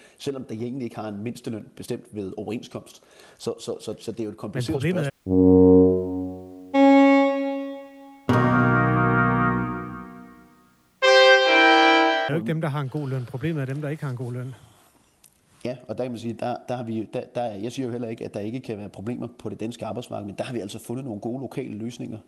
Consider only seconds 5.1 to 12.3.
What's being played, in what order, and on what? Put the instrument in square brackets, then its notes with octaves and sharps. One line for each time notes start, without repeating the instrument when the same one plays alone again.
[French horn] F#2
[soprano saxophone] C#4
[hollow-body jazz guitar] B1 B2 [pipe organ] D#3 A#3 D#4
[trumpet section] G4 C5
D4 E4 A#4 G5